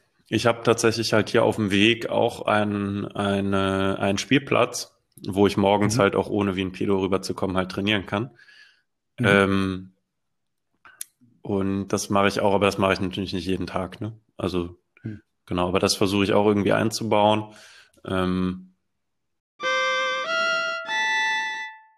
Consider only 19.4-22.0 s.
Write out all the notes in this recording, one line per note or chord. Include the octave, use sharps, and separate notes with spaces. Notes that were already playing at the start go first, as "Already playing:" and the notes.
C5 D6
E5 F6
A5 B6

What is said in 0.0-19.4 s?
ich habe tatsächlich halt hier auf dem Weg auch einen, eine, einen Spielplatz, wo ich morgens mhm. halt auch ohne wie ein Pedo rüberzukommen halt trainieren kann. Mhm. Ähm, und das mache ich auch, aber das mache ich natürlich nicht jeden Tag, ne? Also, mhm. genau, aber das versuche ich auch irgendwie einzubauen. Ähm,